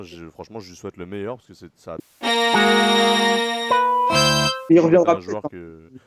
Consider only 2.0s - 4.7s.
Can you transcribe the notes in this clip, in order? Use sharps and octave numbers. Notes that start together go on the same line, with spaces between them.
A#3 A#6
G#3 F#4 G#4
B4
D2 G#2 E4 C5 E6 G6